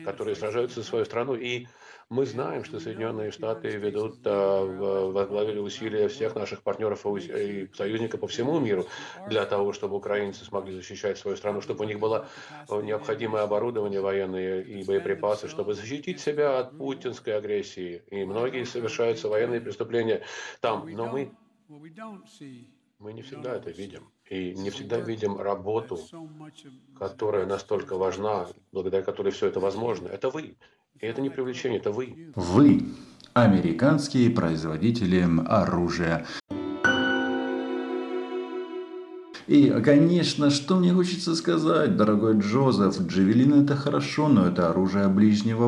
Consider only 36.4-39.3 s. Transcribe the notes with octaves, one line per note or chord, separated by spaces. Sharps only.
D4 E4 F#4
C4 A#4 F#6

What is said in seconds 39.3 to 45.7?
И, конечно, что мне хочется сказать, дорогой Джозеф, Джавелин это хорошо, но это оружие ближнего